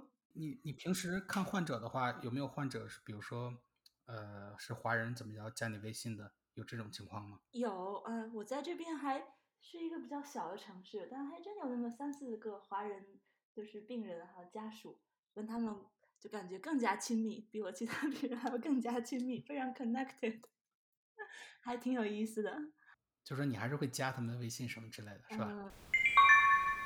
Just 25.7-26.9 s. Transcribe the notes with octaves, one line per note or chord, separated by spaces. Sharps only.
C7
D7
C#6
A6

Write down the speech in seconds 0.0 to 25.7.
你你平时看患者的话，有没有患者是比如说，呃，是华人怎么着加你微信的？有这种情况吗？有，呃，我在这边还是一个比较小的城市，但还真有那么三四个华人，就是病人还有家属，跟他们 就感觉更加亲密，比我其他病人还要更加亲密，非常 connected，还挺有意思的。就说你还是会加他们的微信什么之类的，是吧？